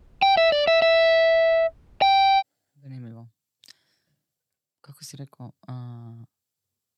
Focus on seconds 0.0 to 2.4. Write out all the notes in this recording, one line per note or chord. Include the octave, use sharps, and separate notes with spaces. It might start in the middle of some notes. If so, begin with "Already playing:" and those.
G5
E5
D5
E5
E5
G5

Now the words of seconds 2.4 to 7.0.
Zanimljivo. Kako si rekao? A,